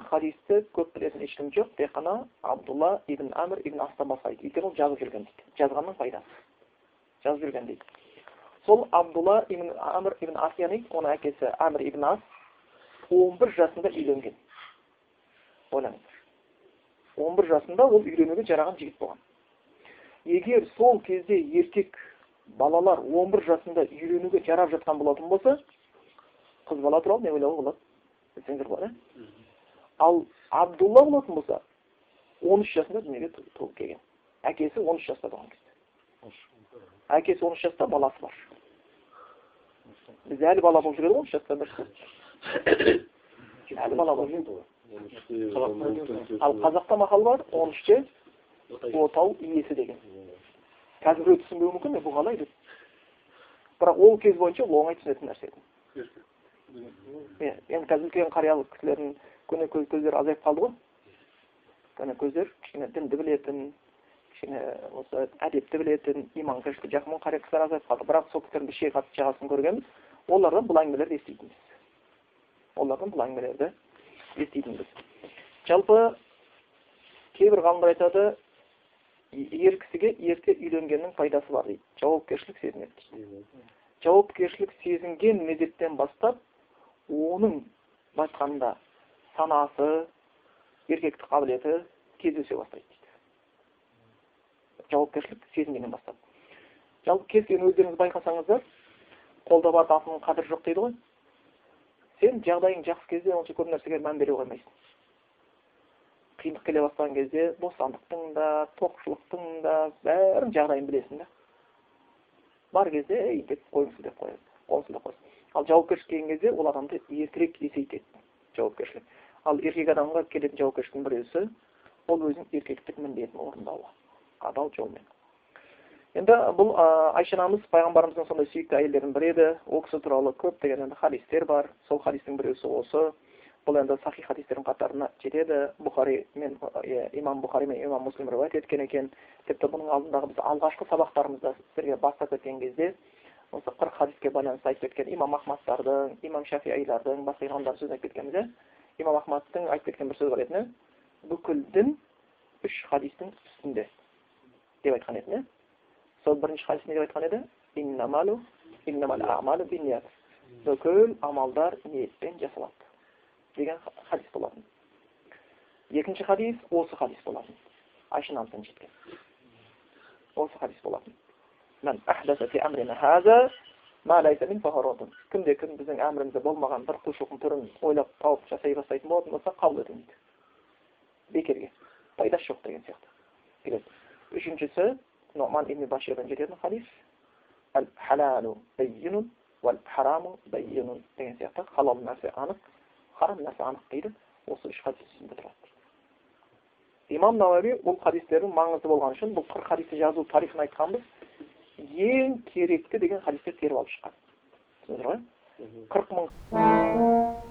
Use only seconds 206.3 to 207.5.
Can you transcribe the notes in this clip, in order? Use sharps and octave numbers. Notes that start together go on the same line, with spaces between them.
C#2 C#3 E3 G#3 A3
A#3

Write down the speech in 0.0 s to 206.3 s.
хадисті көп білетін ешкім жоқ тек қана абдулла ибн амр ибн астан басқа дейді өйткені ол жазып жүрген дейді жазғанның пайдасы жазып жүрген дейді сол абдулла ибн амр ибн ас яғни оның әкесі әмір ибн ас он бір жасында үйленген. Ойлаңыздар он бір жасында ол үйленуге жараған жігіт болған. Егер сол кезде еркек балалар он бір жасында үйленуге жарап жатқан болатын болса қыз бала туралы не ойлауға болады? Білсеңдер болады ал абдулла болатын болса он үш жасында дүниеге туып келген. Әкесі он үш жаста болған әкесі он үш жаста баласы бар бізде әлі бала болып жүреді ғой он үш жаста әлі бала болып жүреді ал қазақта мақал бар он үште отау иесі деген қазір біреу түсінбеуі мүмкін бұл қалай деп бірақ ол кез бойынша ол оңай түсінетін нәрсе иә енді қазір үлкен қариялы кісілердің көне көздері азайып қалды ғой көне көздер кішкене дінді білетін кішкене осы әдепті білетін иманға жақын қария кісілер азайып қалды. Бірақ сол кісілердің шейх жағасын көргенбіз. Олардан бұл әңгімелерді еститінбіз. Олардан бұл әңгімелерді еститінбіз. Жалпы кейбір ғалымдар айтады ер кісіге ерте үйленгеннің пайдасы бар дейді. Жауапкершілік сезінеді дейді. Жауапкершілік сезінген мезеттен бастап оның былай санасы еркектік қабілеті тез өсе бастайды дейді жауапкершілік сезінгеннен бастап. Жалпы кез келген өздеріңіз байқасаңыздар қолда бар алтынның қадірі жоқ дейді ғой. Сен жағдайың жақсы кезде онша көп нәрсеге мән бере қоймайсың. Қиындық келе бастаған кезде бостандықтың да тоқшылықтың да бәрін жағдайын білесің да. Бар кезде ей деп қойыңыз деп қояды қолын сілтеп қоясың. Ал жауапкершілік келген кезде ол адамды ертерек есейтеді жауапкершілік. Ал еркек адамға келетін жауапкершіліктің біреусі ол өзінің еркектік міндетін орындауы. Адал жолмен енді бұл айша анамыз пайғамбарымыздың сондай сүйікті әйелдерінің бірі еді. Ол кісі туралы көптеген енді хадистер бар. Сол хадистің біреусі осы. Бұл енді сахи хадистердің қатарына жетеді. Бұхари мен имам бұхари мен имам муслим риуаят еткен екен. Тіпті бұның алдындағы біз алғашқы сабақтарымызда сіздерге бастап кеткен кезде осы қырық хадиске байланысты айтып кеткен имам ахмадтардың имам шафиилардың басқа имамдардың сөзін айтып кеткенбіз иә имам ахмадтың айтып кеткен бір сөзі бар еді. Бүкіл дін үш хадистің үстінде. Деп айтқан еді иә сол бірінші хадис не деп айтқан еді бүкіл амалдар ниетпен жасалады деген хадис болатын екінші хадис осы хадис болатын айша анамыздан жеткен осы хадис болатын кімде кім біздің әмірімізде болмаған бір құлшылықтың түрін ойлап тауып жасай бастайтын болатын болса қабыл етілмейді бекерге пайдасы жоқ деген сияқты келеді үшіншісі нұман ибн баширдан жететін хадис әл халалу бәйинун уәл хараму бәйинун деген сияқты халал нәрсе анық харам нәрсе дейді осы хадис үстінде тұрады имам науави бұл хадистердің маңызды болғаны үшін бұл қырық хадисті жазу тарихын айтқанбыз ең керекті деген хадистерді теріп алып шыққан түсіндіңіздер